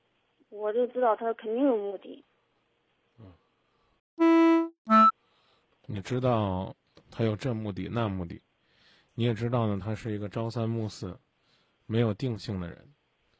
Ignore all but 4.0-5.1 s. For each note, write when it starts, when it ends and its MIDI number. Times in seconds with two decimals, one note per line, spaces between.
4.20 4.62 64
4.89 5.02 57
4.89 5.09 88